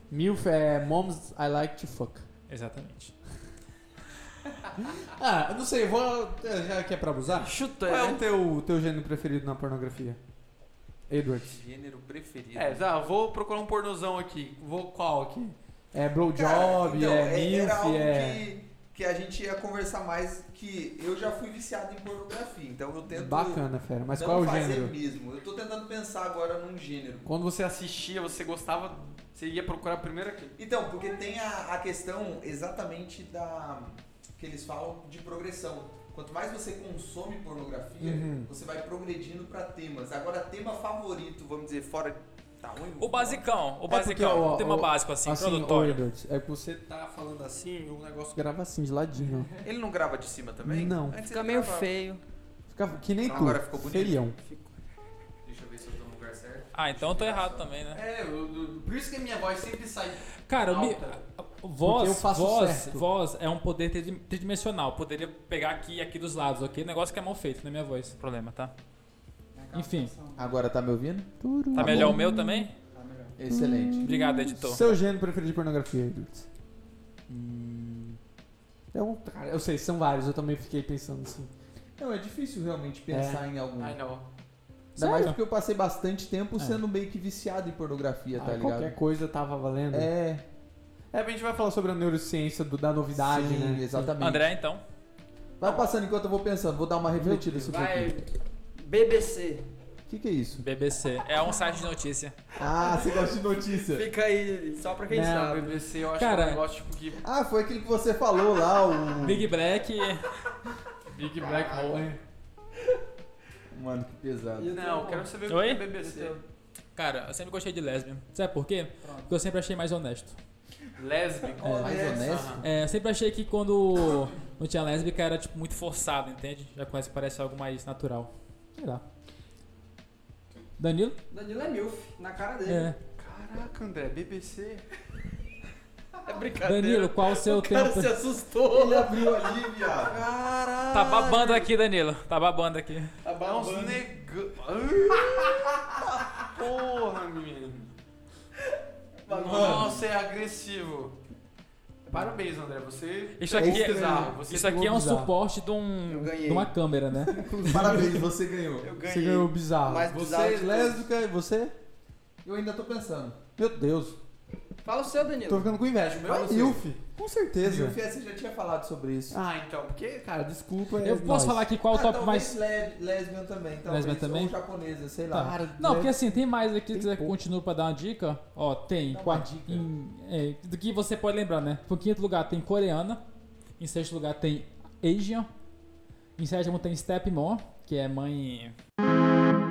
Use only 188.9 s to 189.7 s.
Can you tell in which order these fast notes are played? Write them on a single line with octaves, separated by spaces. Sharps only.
G#3 C4 E3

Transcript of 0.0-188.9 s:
MILF é Moms I Like to Fuck. Exatamente. Ah, eu não sei, eu vou. Já que é pra abusar? Chuta, Qual é o né? teu, teu gênero preferido na pornografia? Edwards. Gênero preferido. É, já, vou procurar um pornozão aqui. Vou qual aqui? É blowjob, então, é era algo MILF, é. que que a gente ia conversar mais que eu já fui viciado em pornografia, então eu tento Bacana, fera. Mas qual é o fazer gênero? mesmo. Eu tô tentando pensar agora num gênero. Quando você assistia, você gostava, você ia procurar primeiro aqui. Então, porque tem a, a questão exatamente da que eles falam de progressão. Quanto mais você consome pornografia, Uhum. você vai progredindo pra temas. Agora, tema favorito, vamos dizer, fora tá ruim. O basicão, o É porque, basicão, ó, o tema ó, básico assim, Assim, introdutório. ô, Edwards, é que você tá falando assim, o negócio grava assim, de ladinho. ó. Ele não grava de cima também? Não. Antes Fica meio gravava. feio. Fica que nem Então tu. agora ficou bonito? Feião. Deixa eu ver se eu tô no lugar certo. Ah, então eu tô errado também, né? É, eu- eu- por isso que a minha voz sempre sai. Cara, Alta. Voz, eu faço voz, certo. voz é um poder tri- tridimensional. Poderia pegar aqui e aqui dos lados, ok? Negócio que é mal feito na minha voz. Problema, tá? Enfim. Agora tá me ouvindo? Tá melhor o meu também? Tá melhor. Excelente. Obrigado, editor. Seu gênero preferido de pornografia, Edwards? É um, cara, eu sei, são vários, eu também fiquei pensando assim. Não, é difícil realmente pensar em algum. não. Ainda mais porque eu passei bastante tempo É. sendo meio que viciado em pornografia, tá Ah, ligado? qualquer coisa tava valendo. É. É, a gente vai falar sobre a neurociência do- da novidade, sim, né? exatamente. André, então. Vai passando enquanto eu vou pensando, vou dar uma refletida sobre isso Vai. aqui. BBC. O que, que é isso? BBC. É um site de notícia. Ah, você gosta de notícia. Fica aí, só pra quem Não, sabe. BBC eu acho Cara, que é um negócio tipo que Ah, foi aquele que você falou lá, o. Big Black. Big Black Hole. Mano, que pesado. Não, eu quero saber Oi? o que é BBC. Cara, eu sempre gostei de lesbian. Sabe por quê? Porque eu sempre achei mais honesto. Lésbico. É. Mais honesto? É, eu sempre achei que quando não tinha lésbica era tipo muito forçado, entende? Já começa parece algo mais natural. Sei lá. Danilo? Danilo é milf, na cara dele. É. Caraca, André, BBC. É brincadeira. Danilo, qual o seu o cara tempo? se assustou. Ele abriu ali, viado. Caralho. Tá babando aqui, Danilo. Tá babando aqui. Tá É uns babando. negão. Porra, menino. Nossa, é agressivo. Parabéns, André. Você. Isso aqui é, bizarro. Você isso aqui é um bizarro. suporte de, um, ganhei. de uma câmera, né? Parabéns, você ganhou. Eu Você ganhou bizarro. Mais bizarro você, de lésbica, e você? Eu ainda tô pensando. Meu Deus. Fala o seu, Tô Danilo. ficando com inveja. Vai, você. Milf. Com certeza. Milf, você já tinha falado sobre isso. Ah, então. Porque, cara, desculpa. é Eu posso nóis. falar aqui qual o Ah, top talvez mais. le- Lesbian também, talvez. Lesbian também? Ou japonesa, sei lá. Tá. Cara, Não, porque assim, tem mais aqui, Tem se quiser que continue pra dar uma dica. Ó, tem. Dá dica. em- é, do que você pode lembrar, né? Em quinto lugar tem coreana. Em sexto lugar tem Asian. Em sétimo tem Stepmom, que é mãe